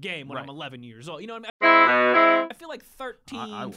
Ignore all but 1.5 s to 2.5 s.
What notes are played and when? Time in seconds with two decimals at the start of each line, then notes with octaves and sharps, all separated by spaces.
1.61 G#3 C4 E4
1.87 B2
2.14 G#3 C4 E4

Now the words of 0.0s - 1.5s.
game when I'm 11 years old. You know what I mean?